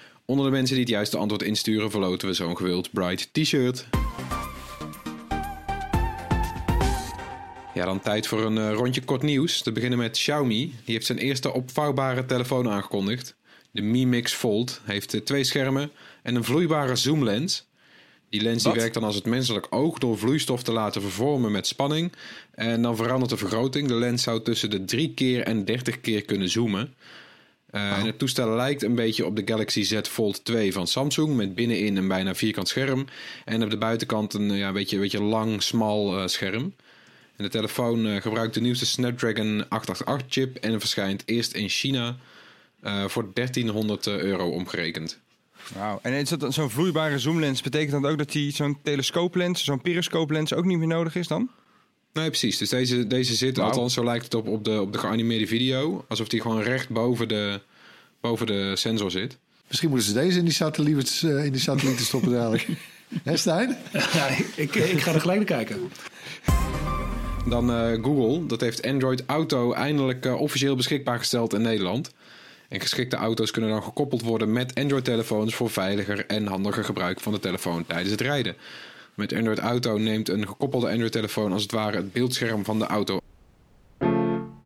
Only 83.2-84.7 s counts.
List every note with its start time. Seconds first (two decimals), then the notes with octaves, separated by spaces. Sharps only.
84.01 C#3 F3 A3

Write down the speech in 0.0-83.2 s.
Onder de mensen die het juiste antwoord insturen, verloten we zo'n gewild Bright t-shirt. Ja, dan tijd voor een eh, rondje kort nieuws. Te beginnen met Xiaomi. Die heeft zijn eerste opvouwbare telefoon aangekondigd. De Mi Mix Fold heeft eh, twee schermen en een vloeibare zoomlens. Die lens die werkt dan als het menselijk oog door vloeistof te laten vervormen met spanning. En dan verandert de vergroting. De lens zou tussen de 3 keer en 30 keer kunnen zoomen. Eh, En het toestel lijkt een beetje op de Galaxy Z Fold 2 van Samsung. Met binnenin een bijna vierkant scherm. En op de buitenkant een eh, ja, beetje, beetje lang, smal scherm. En de telefoon gebruikt de nieuwste Snapdragon 888 chip. En verschijnt eerst in China eh, voor 1300 euro omgerekend. Wauw. En is dat zo'n vloeibare zoomlens? Betekent dat ook dat die zo'n telescooplens, zo'n periscooplens ook niet meer nodig is dan? Nee, precies. Dus deze, deze zit, althans zo lijkt het op, op, de, op de geanimeerde video. Alsof die gewoon recht boven de, boven de sensor zit. Misschien moeten ze deze in die satellieten, eh, in die satellieten stoppen dadelijk. Hè, Stijn? Ja, ik, ik ga er gelijk naar kijken. Dan eh, Google, dat heeft Android Auto eindelijk eh, officieel beschikbaar gesteld in Nederland. En geschikte auto's kunnen dan gekoppeld worden met Android-telefoons voor veiliger en handiger gebruik van de telefoon tijdens het rijden. Met Android Auto neemt een gekoppelde Android-telefoon als het ware het beeldscherm van de auto